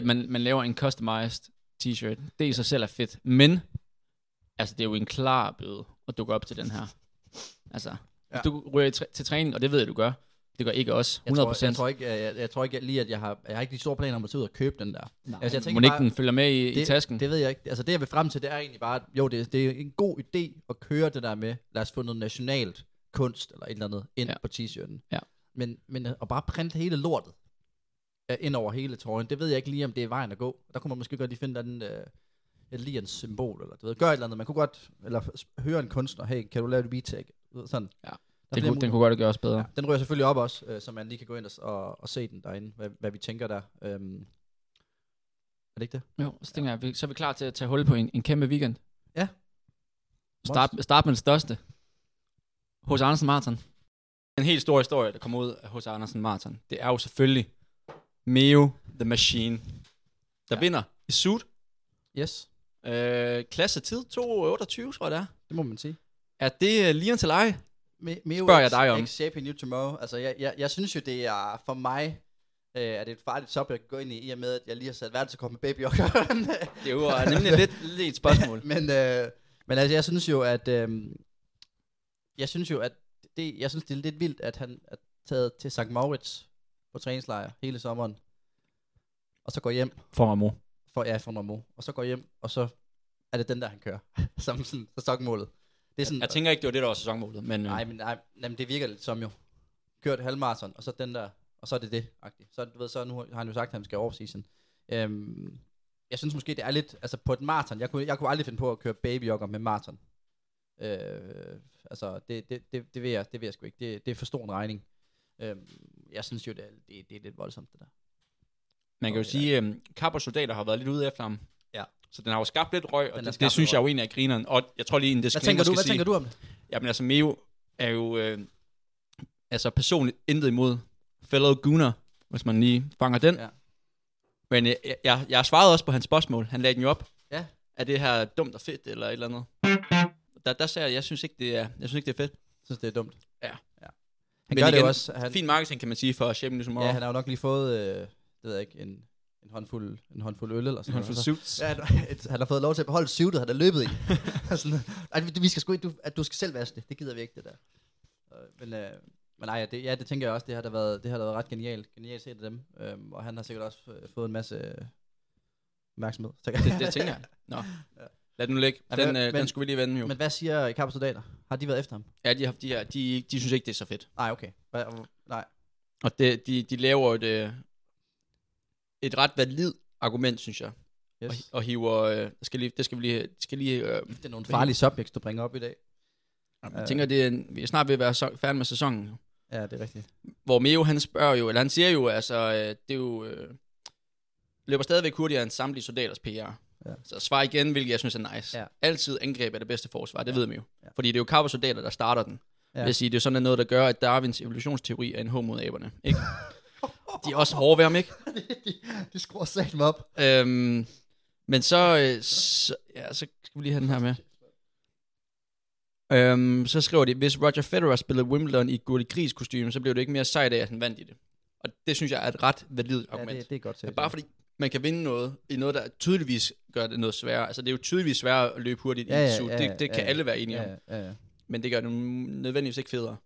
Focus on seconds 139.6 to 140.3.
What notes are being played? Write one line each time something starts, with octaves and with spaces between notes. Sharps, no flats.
G3
F3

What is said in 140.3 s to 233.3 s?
Der, der sagde jeg, jeg synes ikke, det er, jeg synes ikke, det er fedt. Jeg synes, det er dumt. Ja. ja. Han Men gør det igen, jo også. Han, Fin marketing, kan man sige, for Shaping News ja, han har jo nok lige fået, øh, det ved jeg ikke, en, en håndfuld, en håndfuld øl eller sådan noget. får suits. Ja, et- han har fået lov til at beholde suitet, han er løbet i. sådan, Ej, vi skal sgu ikke, du, at du skal selv vaske det. Det gider vi ikke, det der. Øh, Men, øh, men nej, ja, det, ja, det tænker jeg også, det har da været, det har da været ret genialt. Genialt set af dem. Øhm, og han har sikkert også øh, fået en masse øh, opmærksomhed. Så- Det, det tænker jeg. Nå. Lad den nu ligge. Ja, Den, men- øh, den skulle vi lige vende jo. Men hvad siger soldater? Har de været efter ham? Ja, de, har, de, har, de, de synes ikke, det er så fedt. Nej, okay. Hvad, nej. Og det, de, de laver et, øh, et ret valid argument, synes jeg. Og, Yes. og hiver, øh, skal lige, det skal vi lige, skal lige øh, Det er nogle farlige subjects, du bringer op i dag. jeg tænker, det er, en, vi er snart ved at være så, færdige med sæsonen. Ja, det er rigtigt. Hvor Meo, han spørger jo, eller han siger jo, altså, øh, det er jo, øh, løber stadigvæk hurtigere end samtlige soldaters PR. Ja. Så svar igen, hvilket jeg synes er nice. Ja. Altid angreb er det bedste forsvar, det Ja. ved man jo. Ja. Fordi det er jo Carver soldater, der starter den. Ja. Jeg vil sige, det er sådan noget, der gør, at Darwins evolutionsteori er en håb mod aberne. Ikke? De er også hårde ved ham, ikke? de, de skruer sat mig op. Øhm, men så, øh, så, ja, så skal vi lige have den her med. Øhm, så skriver de, hvis Roger Federer spillede Wimbledon i Gurli Gris kostume, så blev det ikke mere sejt af, at han vandt i det. Og det synes jeg er et ret validt Ja, argument. det, det er godt set. Bare fordi man kan vinde noget i noget, der tydeligvis gør det noget sværere. Altså det er jo tydeligvis sværere at løbe hurtigt Ja, i ja, et suit. ja, det, det kan ja, alle være enige ja, om. ja, ja. Men det gør det nødvendigvis ikke federe.